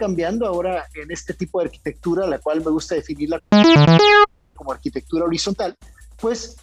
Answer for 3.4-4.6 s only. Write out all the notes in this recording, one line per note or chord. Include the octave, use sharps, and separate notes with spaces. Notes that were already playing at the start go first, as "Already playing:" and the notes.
G#3
E4
D3
E3
G#4